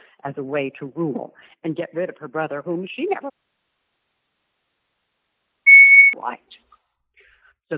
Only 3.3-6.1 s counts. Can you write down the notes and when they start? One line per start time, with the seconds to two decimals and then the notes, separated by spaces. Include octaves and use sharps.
5.67 C#7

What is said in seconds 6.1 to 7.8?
liked. So